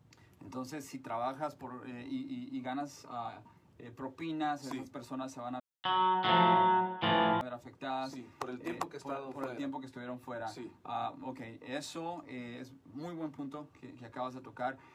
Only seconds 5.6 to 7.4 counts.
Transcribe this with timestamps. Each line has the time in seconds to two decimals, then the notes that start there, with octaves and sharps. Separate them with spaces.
5.85 F#3
6.24 A2 F3 F#3
7.02 A2 E3 F3